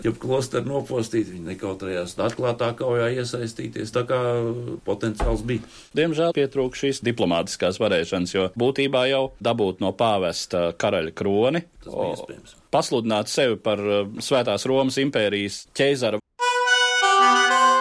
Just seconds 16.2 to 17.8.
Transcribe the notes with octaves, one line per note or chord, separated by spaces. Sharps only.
B4
F#5
G4
B3
F#5
C5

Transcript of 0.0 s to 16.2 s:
jeb klosteru nopostīt, viņi nekautrējās atklātā kaujā iesaistīties, tā kā potenciāls bija. Diemžēl pietrūk šīs diplomātiskās varēšanas lēšanas, jo būtībā jau dabūt no pāvesta karaļa kroni. Pasludināt sevi par uh, Svētās Romas impērijas ķēzara